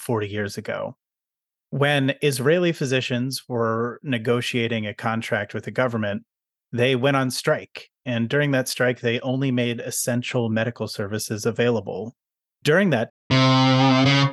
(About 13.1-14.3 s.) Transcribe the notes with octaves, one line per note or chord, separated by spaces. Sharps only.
C3
C#3